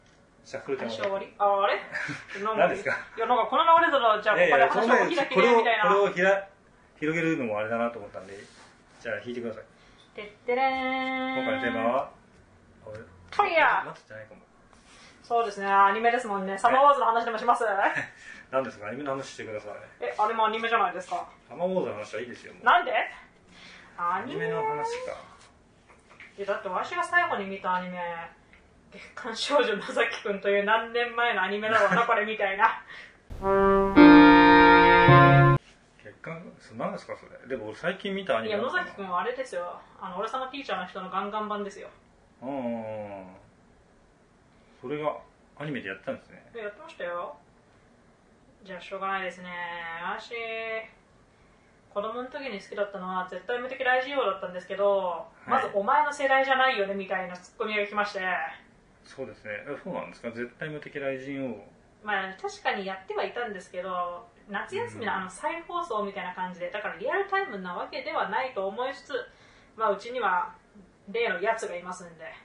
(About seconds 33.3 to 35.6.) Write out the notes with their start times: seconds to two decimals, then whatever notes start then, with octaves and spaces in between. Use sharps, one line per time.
33.44 G3
33.97 F3 D4 A#4
35.08 C#3 F4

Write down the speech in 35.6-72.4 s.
月刊、そ何ですかそれ。でも俺最近見たアニいや、メなのかな野崎くんはあれですよ。あの、俺様ティーチャーの人のガンガン版ですよ。うん。それがアニメでやってたんですね。えやってましたよ。じゃあ、しょうがないですね。私、子供の時に好きだったのは絶対無敵大事業だったんですけど、まずお前の世代じゃないよねみたいなツッコミが来まして、そうですね。えそうなんですか？絶対無敵雷神を。まあ確かにやってはいたんですけど、夏休みのあの再放送みたいな感じで、だからリアルタイムなわけではないと思いつつ、まあうちには例のやつがいますんで、